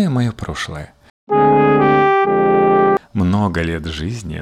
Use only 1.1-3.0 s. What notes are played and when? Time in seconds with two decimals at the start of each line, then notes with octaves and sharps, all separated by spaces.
1.29 D2 D3 G#3 C4 G#4
1.76 G4
2.24 F2 D3 G#3 G4